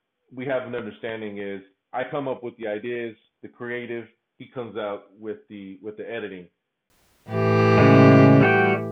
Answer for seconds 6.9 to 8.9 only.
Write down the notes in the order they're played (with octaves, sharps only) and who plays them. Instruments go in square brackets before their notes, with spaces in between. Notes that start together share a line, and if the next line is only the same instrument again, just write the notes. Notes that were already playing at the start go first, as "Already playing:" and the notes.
[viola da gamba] A2 E3 G4
[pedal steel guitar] C#3 G#3
G3 F#4 G5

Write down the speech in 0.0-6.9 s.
we have an understanding. Is I come up with the ideas, the creative. He comes out with the with the editing,